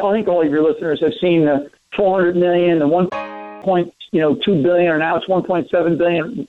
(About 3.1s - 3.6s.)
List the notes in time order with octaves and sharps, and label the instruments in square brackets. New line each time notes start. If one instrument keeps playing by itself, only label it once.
[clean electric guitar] G#3 D#4 G#4 [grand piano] C#5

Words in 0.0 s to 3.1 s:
I think all of your listeners have seen the 400 million, the 1.